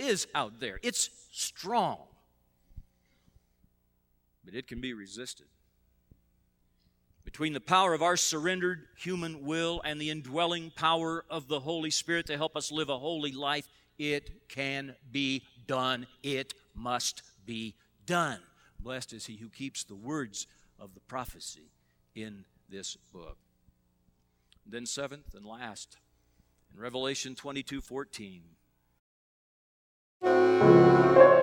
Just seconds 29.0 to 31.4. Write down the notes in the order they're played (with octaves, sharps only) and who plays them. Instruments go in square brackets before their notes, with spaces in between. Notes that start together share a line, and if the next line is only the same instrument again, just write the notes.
[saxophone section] A2 C4 F#4
[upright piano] C#2 F3
C5 C#5